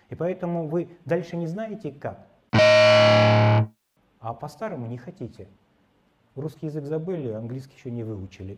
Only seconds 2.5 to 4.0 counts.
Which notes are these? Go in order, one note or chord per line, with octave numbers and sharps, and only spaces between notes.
A2 D#5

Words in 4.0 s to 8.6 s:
а по-старому не хотите. Русский язык забыли, английский еще не выучили.